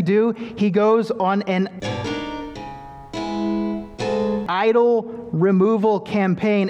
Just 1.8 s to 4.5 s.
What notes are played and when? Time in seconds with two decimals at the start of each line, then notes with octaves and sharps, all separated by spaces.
1.82 G2 B2 F3 C#5 D5
2.04 D4 D#4 A#4
2.55 C#3
3.13 G#3 B3 E4
3.99 D2 F#3 G#3 A4 A5